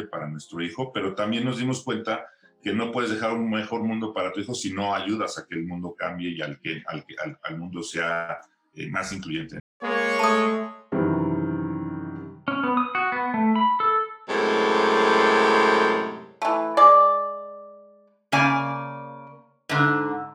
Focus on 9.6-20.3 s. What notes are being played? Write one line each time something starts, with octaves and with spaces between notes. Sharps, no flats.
G#3 A#3 C#5
A3 A5 D#6
F#2 C3 D#3 E3 G3 C4
C#4
B3
D#6
F#4
B3
A3
B5
A4
F#2 A2 C3 G#3
E3 A3
G#3 D5
C#3 A#3 D5 G#5
G#2 D3